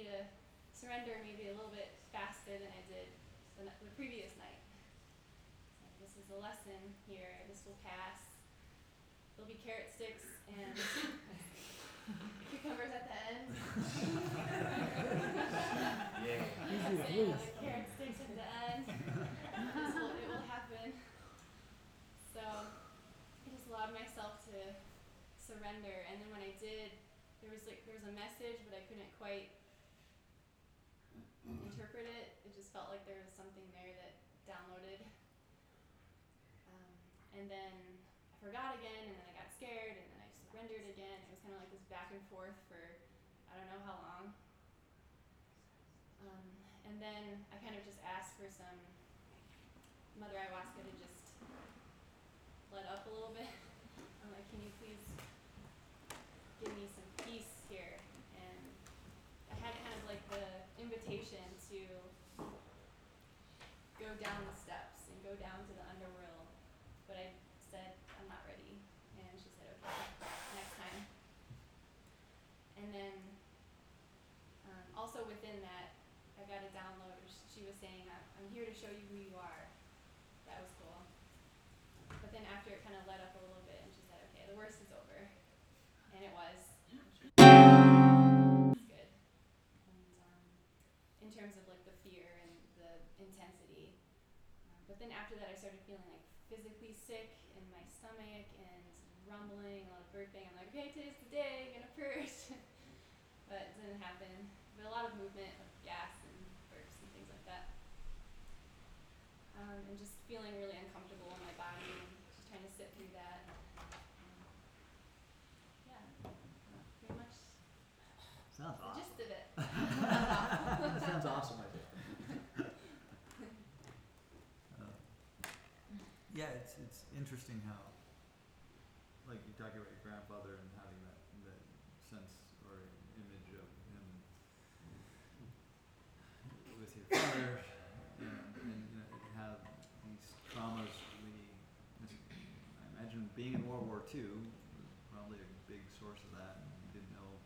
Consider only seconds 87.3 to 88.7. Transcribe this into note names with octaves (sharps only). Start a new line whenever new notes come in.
C#3 F#3 C4 G5